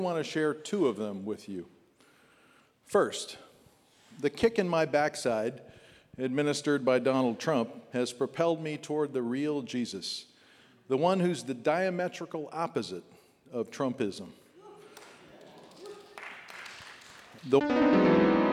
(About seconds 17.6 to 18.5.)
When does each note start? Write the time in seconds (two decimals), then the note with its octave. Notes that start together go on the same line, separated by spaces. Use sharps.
17.61 D4
17.70 B3 C#4
17.76 D#4
17.82 C4 D4
17.93 F#3 G#3
18.05 E3